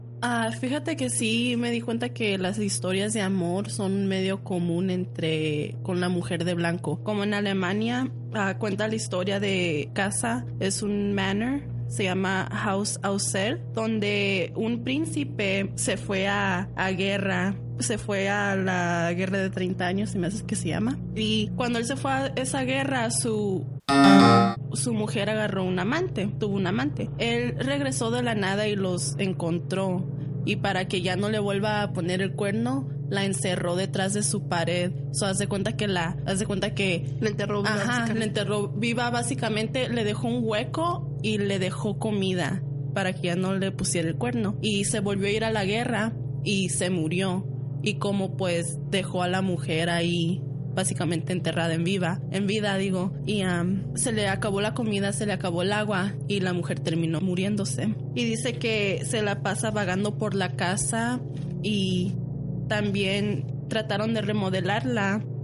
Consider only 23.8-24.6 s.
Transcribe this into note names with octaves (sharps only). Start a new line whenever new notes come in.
C#3
G3
A#2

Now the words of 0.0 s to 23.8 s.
Ah, fíjate que sí me di cuenta que las historias de amor son medio común entre con la mujer de blanco. Como en Alemania ah, cuenta la historia de casa, es un manor se llama House Auser, donde un príncipe se fue a, a guerra se fue a la guerra de 30 años, si me haces que se llama. Y cuando él se fue a esa guerra, su,